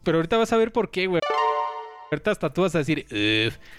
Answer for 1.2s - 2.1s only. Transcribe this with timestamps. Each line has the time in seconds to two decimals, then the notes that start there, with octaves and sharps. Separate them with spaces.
1.22 D5
1.26 F#5
1.30 A4
1.34 C6
1.38 A#5